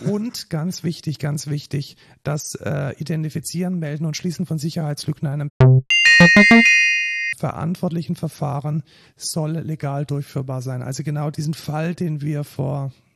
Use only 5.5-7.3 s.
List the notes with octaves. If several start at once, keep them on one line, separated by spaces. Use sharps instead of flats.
C3
C7 F7
A#6 D#7
F3 A#6 D#7
G#3 C7
A#3 C7
A#6 D#7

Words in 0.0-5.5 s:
Und ganz wichtig, ganz wichtig, das äh, Identifizieren, Melden und Schließen von Sicherheitslücken in einem